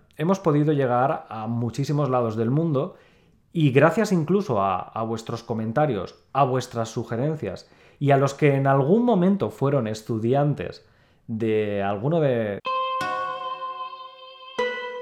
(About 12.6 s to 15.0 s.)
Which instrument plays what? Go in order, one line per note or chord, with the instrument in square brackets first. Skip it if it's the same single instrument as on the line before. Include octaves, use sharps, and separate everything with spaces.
[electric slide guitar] C5
[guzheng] F#4
[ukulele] B4